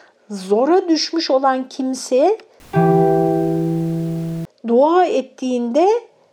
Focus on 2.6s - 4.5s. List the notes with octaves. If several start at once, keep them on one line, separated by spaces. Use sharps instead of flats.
E3 G4